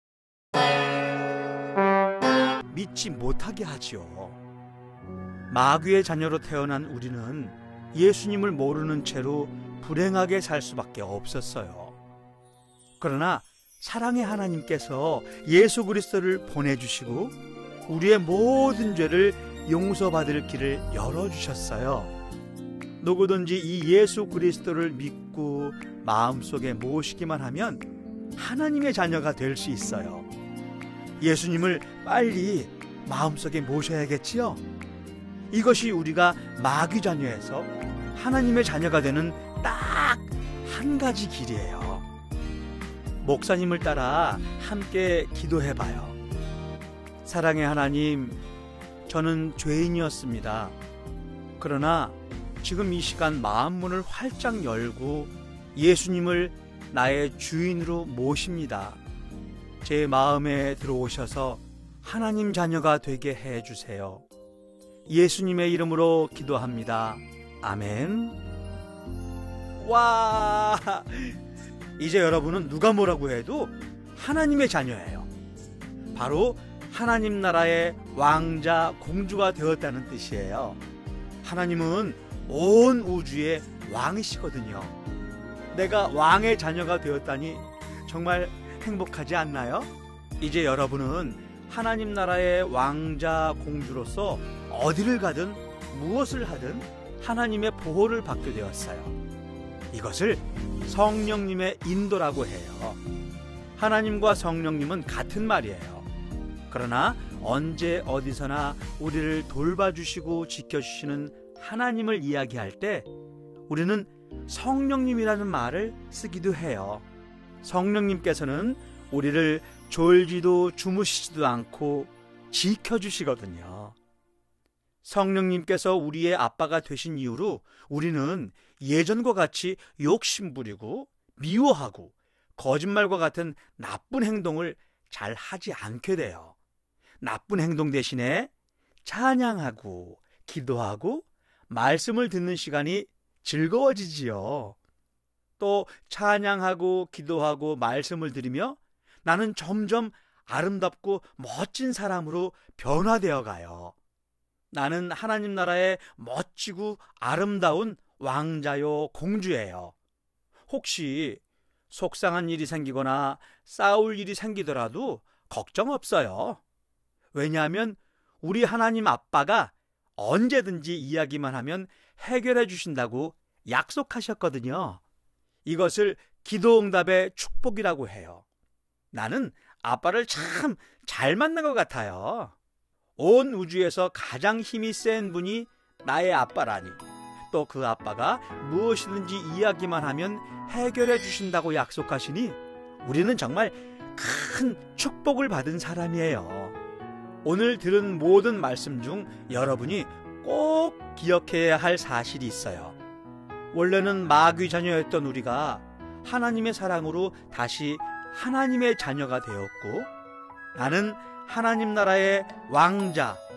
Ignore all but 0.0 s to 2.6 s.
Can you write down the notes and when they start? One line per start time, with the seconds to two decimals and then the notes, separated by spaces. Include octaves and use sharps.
0.54 C#3 A3 B3
1.77 G3
2.22 C3 A3 C4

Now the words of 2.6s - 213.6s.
믿지 못하게 하지요. 마귀의 자녀로 태어난 우리는 예수님을 모르는 채로 불행하게 살 수밖에 없었어요. 그러나 사랑의 하나님께서 예수 그리스도를 보내주시고 우리의 모든 죄를 용서받을 길을 열어주셨어요. 누구든지 이 예수 그리스도를 믿고 마음속에 모시기만 하면 하나님의 자녀가 될수 있어요. 예수님을 빨리 마음속에 모셔야겠지요? 이것이 우리가 마귀 자녀에서 하나님의 자녀가 되는 딱한 가지 길이에요. 목사님을 따라 함께 기도해 봐요. 사랑의 하나님, 저는 죄인이었습니다. 그러나 지금 이 시간 마음 문을 활짝 열고 예수님을 나의 주인으로 모십니다. 제 마음에 들어오셔서 하나님 자녀가 되게 해 주세요. 예수님의 이름으로 기도합니다. 아멘. 와! 이제 여러분은 누가 뭐라고 해도 하나님의 자녀예요. 바로 하나님 나라의 왕자, 공주가 되었다는 뜻이에요. 하나님은 온 우주의 왕이시거든요. 내가 왕의 자녀가 되었다니 정말 행복하지 않나요? 이제 여러분은 하나님 나라의 왕자, 공주로서 어디를 가든 무엇을 하든 하나님의 보호를 받게 되었어요. 이것을 성령님의 인도라고 해요. 하나님과 성령님은 같은 말이에요. 그러나 언제 어디서나 우리를 돌봐주시고 지켜주시는 하나님을 이야기할 때 우리는 성령님이라는 말을 쓰기도 해요. 성령님께서는 우리를 졸지도 주무시지도 않고 지켜주시거든요. 성령님께서 우리의 아빠가 되신 이후로 우리는 예전과 같이 욕심부리고 미워하고 거짓말과 같은 나쁜 행동을 잘 하지 않게 돼요. 나쁜 행동 대신에 찬양하고 기도하고 말씀을 듣는 시간이 즐거워지지요. 또 찬양하고 기도하고 말씀을 들으며 나는 점점 아름답고 멋진 사람으로 변화되어 가요. 나는 하나님 나라의 멋지고 아름다운 왕자요 공주예요. 혹시 속상한 일이 생기거나 싸울 일이 생기더라도 걱정 없어요. 왜냐하면 우리 하나님 아빠가 언제든지 이야기만 하면 해결해 주신다고 약속하셨거든요. 이것을 기도응답의 축복이라고 해요. 나는 아빠를 참잘 만난 것 같아요. 온 우주에서 가장 힘이 센 분이 나의 아빠라니. 또그 아빠가 무엇이든지 이야기만 하면 해결해 주신다고 약속하시니 우리는 정말 큰 축복을 받은 사람이에요. 오늘 들은 모든 말씀 중 여러분이 꼭 기억해야 할 사실이 있어요. 원래는 마귀 자녀였던 우리가 하나님의 사랑으로 다시 하나님의 자녀가 되었고 나는 하나님 나라의 왕자,